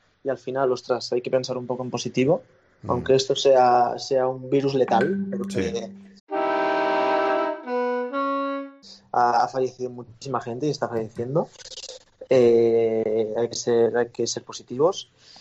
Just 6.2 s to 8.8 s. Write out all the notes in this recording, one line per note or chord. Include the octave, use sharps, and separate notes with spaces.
D#4 E4 G4
B3
C#4